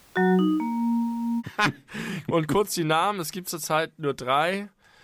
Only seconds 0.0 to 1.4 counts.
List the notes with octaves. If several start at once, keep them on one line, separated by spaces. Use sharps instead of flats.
F#3 F#4
D#4
A#3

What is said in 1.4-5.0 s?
Und kurz die Namen, es gibt zurzeit nur drei.